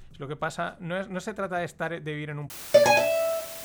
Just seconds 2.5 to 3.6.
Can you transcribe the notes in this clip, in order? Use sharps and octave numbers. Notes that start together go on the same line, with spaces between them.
D5
G#5
E5